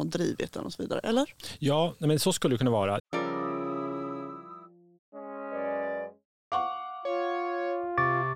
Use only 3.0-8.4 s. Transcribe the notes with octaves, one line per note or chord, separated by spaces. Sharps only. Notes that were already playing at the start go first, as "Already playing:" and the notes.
C#3 F3 G3 E4 A#4 D5 D#6 E6
G#3 C#4
F#2 B4 D5
F5 F#5 C#6 D6
F4 C#5
C3 C#6 D6 A6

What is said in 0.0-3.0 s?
har drivit den och så vidare, eller? Ja, men så skulle det kunna vara.